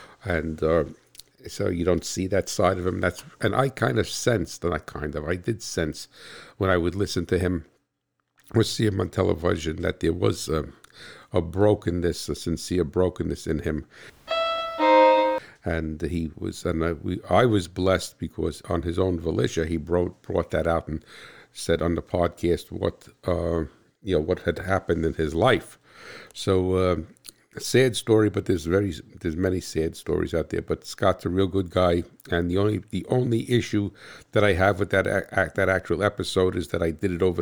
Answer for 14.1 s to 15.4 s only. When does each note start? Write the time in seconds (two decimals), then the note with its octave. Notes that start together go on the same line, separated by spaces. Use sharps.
14.29 E5
14.78 D#4 C5